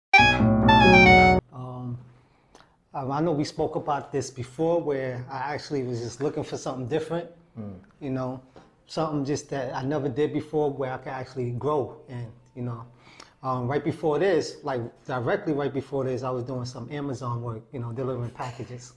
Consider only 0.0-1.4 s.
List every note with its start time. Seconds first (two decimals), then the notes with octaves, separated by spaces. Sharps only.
0.14 G5
0.18 B1 G#5
0.40 A2
0.62 B1
0.69 A5
0.81 F#3 G#5
0.93 G5
1.05 E1 F#5